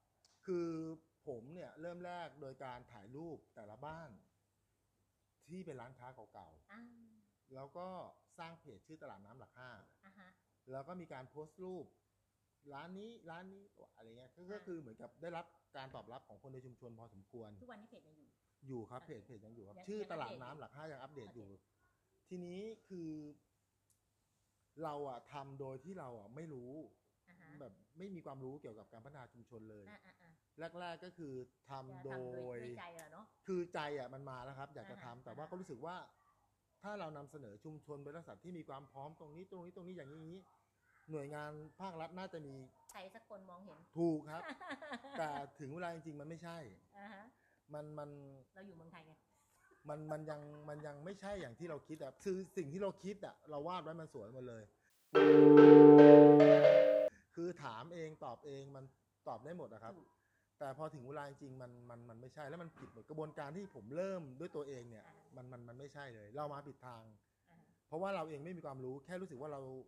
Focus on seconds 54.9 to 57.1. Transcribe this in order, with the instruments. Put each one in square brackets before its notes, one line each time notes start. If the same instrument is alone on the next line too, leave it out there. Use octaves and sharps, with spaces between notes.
[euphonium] D3 [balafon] G4 A#4
[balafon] G4 A#4
A#4 D5
D#5
D5
C5 D#5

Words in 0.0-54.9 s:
คือผมเนี่ยเริ่มแรกโดยการถ่ายรูปแต่ละบ้านที่เป็นร้านค้าเก่าอ่าๆ แล้วก็สร้างเพจชื่อตลาดน้ำหลักห้าอ่าฮะแล้วก็มีการโพสต์รูปร้านนี้ร้านนี้อะไรเงี้ยก็ก็อ่าคือเหมือนกับได้รับการตอบรับของคนในชุมชนพอสมควร ทุกวันนี้เพจยังอยู่อยู่ครับอ่าเพจเพจยังอยู่ครับ ยังชื่อยังตลาดอัปเดตน้ำหลักห้ายังอัปเดตโอเคอยู่ทีนี้คือเราอะทำโดยที่เราอะไม่รู้อ่าฮะแบบไม่มีความรู้เกี่ยวกับการพัฒนาชุมชนเลย อ่าอ่าอ่าแรก ๆก็คือทำจะโดทำย ด้วยใจอะเนาะ คือใจอะมันมาแล้วครับ อยากจะอ่าทำฮะแต่ว่าอ่าฮะ ก็รู้สึกว่าถ้าเรานำเสนอชุมชนเป็นลักษณะที่มีความพร้อมตรงนี้ตรงนี้ตรงนี้อย่างนี้อย่างนี้หน่วยงานภาครัฐน่าจะมีใครสักคนมองเห็นถูกครับแต่ถึงเวลาจริงๆ มันไม่ใช่อ่าฮะมันมันเราอยู่เมืองไทยไงมันมันยังมันยังไม่ใช่อย่างที่เราคิดอะคือสิ่งที่เราคิดอะเราวาดไว้มันสวยหมดเลย